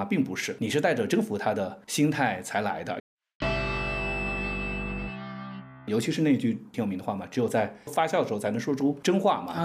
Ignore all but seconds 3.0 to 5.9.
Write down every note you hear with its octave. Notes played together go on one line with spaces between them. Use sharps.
G1 C2 G3 E5 E7